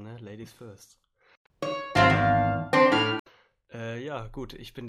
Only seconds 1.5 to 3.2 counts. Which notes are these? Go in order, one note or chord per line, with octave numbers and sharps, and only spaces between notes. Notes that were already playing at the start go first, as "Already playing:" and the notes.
C#5
G#1 F#3 C4 E5 F5 A5
E2
C4 D4
A2 B5 F6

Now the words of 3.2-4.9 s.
Äh, ja, gut, ich bin